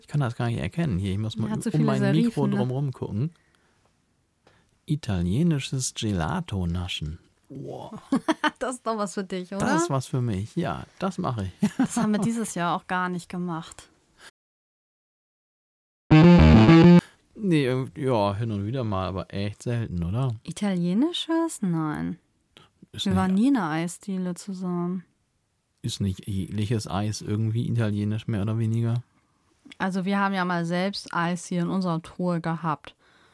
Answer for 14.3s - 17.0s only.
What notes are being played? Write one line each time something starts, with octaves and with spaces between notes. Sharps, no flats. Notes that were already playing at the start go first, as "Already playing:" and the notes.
D#3
F3
D#2
A2
E3
F3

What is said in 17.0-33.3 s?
Nee, ja, hin und wieder mal, aber echt selten, oder? Italienisches? Nein. Ist wir waren nie in einer Eisdiele zusammen. Ist nicht jegliches Eis irgendwie italienisch mehr oder weniger? Also wir haben ja mal selbst Eis hier in unserer Truhe gehabt.